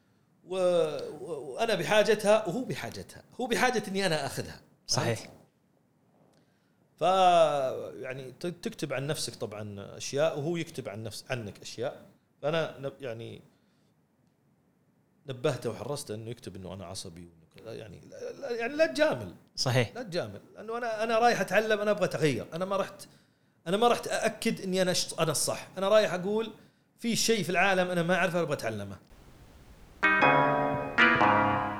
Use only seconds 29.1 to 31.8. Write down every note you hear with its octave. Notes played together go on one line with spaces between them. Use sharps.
G3 D#4
D2 C#3 C4 G#5
A#3 B3 E4 F4 A#4 B4
G#2 C#3